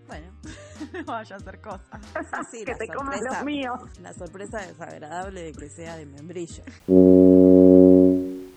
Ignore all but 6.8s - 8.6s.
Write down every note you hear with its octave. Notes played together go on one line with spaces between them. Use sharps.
F#2